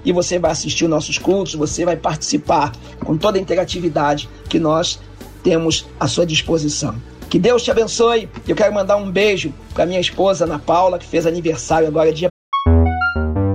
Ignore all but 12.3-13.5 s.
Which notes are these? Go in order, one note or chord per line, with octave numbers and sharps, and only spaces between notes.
C#6
E2
F#5
F6
D#2
G2